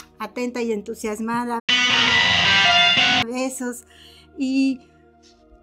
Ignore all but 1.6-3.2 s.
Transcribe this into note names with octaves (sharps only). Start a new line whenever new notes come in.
B3
C3 A#4
F2 B5
G3
F5
C4 F#5